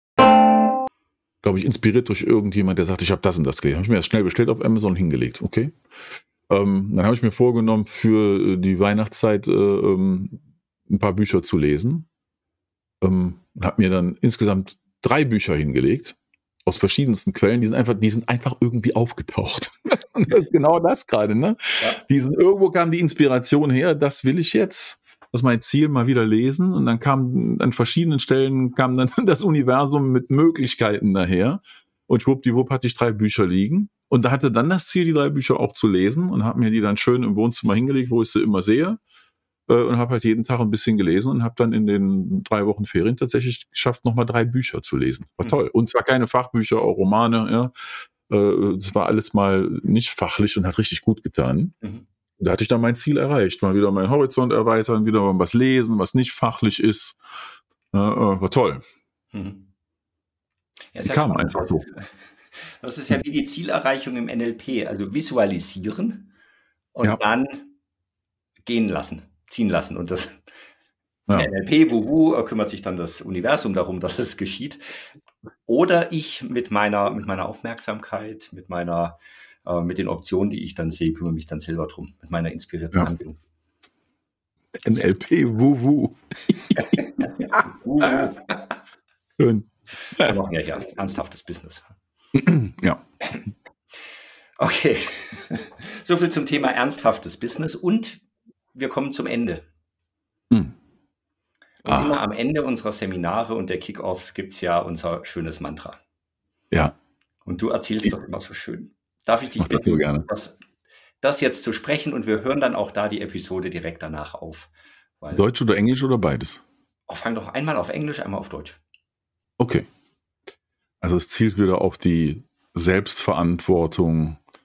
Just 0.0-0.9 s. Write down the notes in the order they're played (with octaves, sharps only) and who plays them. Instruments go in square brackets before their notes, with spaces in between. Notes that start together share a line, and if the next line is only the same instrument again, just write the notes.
[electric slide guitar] A3 D4 [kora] C4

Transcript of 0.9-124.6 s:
Glaube ich, inspiriert durch irgendjemand, der sagt, ich habe das und das gelesen. Habe ich mir das schnell bestellt auf Amazon hingelegt. Okay. Ähm, dann habe ich mir vorgenommen, für die Weihnachtszeit äh, ähm, ein paar Bücher zu lesen. Ähm, habe mir dann insgesamt drei Bücher hingelegt aus verschiedensten Quellen, die sind einfach, die sind einfach irgendwie aufgetaucht. Und das ist genau das gerade, ne? Ja. Die sind, irgendwo kam die Inspiration her, das will ich jetzt. Das ist mein Ziel, mal wieder lesen. Und dann kam an verschiedenen Stellen kam dann das Universum mit Möglichkeiten daher. Und schwuppdiwupp hatte ich drei Bücher liegen. Und da hatte dann das Ziel, die drei Bücher auch zu lesen und habe mir die dann schön im Wohnzimmer hingelegt, wo ich sie immer sehe. Äh, und habe halt jeden Tag ein bisschen gelesen und habe dann in den drei Wochen Ferien tatsächlich geschafft, nochmal drei Bücher zu lesen. War mhm. toll. Und zwar keine Fachbücher, auch Romane, ja. Äh, das war alles mal nicht fachlich und hat richtig gut getan. Mhm. Da hatte ich dann mein Ziel erreicht. Mal wieder meinen Horizont erweitern, wieder mal was lesen, was nicht fachlich ist. Äh, war toll. Mhm. Ja, die kam einfach so. Das ist ja wie die Zielerreichung im NLP, also visualisieren und ja. dann gehen lassen ziehen lassen. Und das ja. NLP, Wuhu, kümmert sich dann das Universum darum, dass es geschieht. Oder ich mit meiner, mit meiner Aufmerksamkeit, mit meiner, äh, mit den Optionen, die ich dann sehe, kümmere mich dann selber drum, mit meiner inspirierten ja. Handlung. NLP, Wuhu. Schön. Wir machen ja hier ernsthaftes Business. Ja. Okay. So viel zum Thema ernsthaftes Business und wir kommen zum Ende. Hm. Und ah. immer am Ende unserer Seminare und der Kickoffs gibt es ja unser schönes Mantra. Ja. Und du erzählst das immer so schön. Darf ich dich bitten, das, das, das, jetzt zu sprechen und wir hören dann auch da die Episode direkt danach auf. Deutsch oder Englisch oder beides? Oh, fang doch einmal auf Englisch, einmal auf Deutsch. Okay. Also es zielt wieder auf die Selbstverantwortung